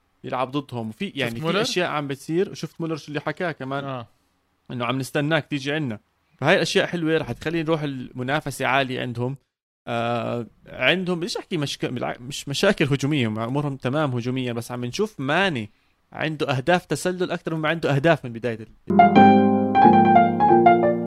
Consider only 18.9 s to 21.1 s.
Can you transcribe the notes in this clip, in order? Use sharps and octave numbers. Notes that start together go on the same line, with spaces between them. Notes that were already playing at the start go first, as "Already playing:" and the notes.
Already playing: G2 F3 G#3
F5
G#2 G3 C4 G5
G5
G#2 F3 A#3 G#5
G5
G5
F5
G#5
A#2 F3 A#3 G5
F5
D5